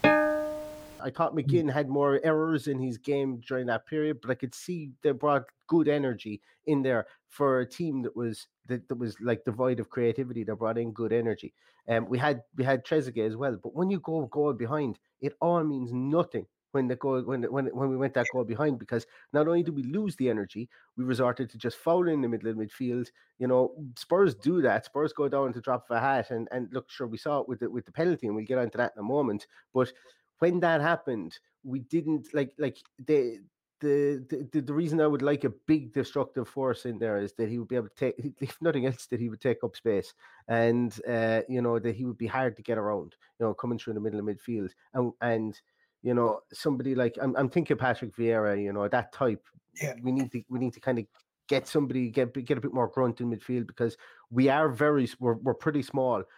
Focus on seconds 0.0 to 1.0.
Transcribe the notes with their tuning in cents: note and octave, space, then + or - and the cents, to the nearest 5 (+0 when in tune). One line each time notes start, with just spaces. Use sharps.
D#4 -40 G#5 +0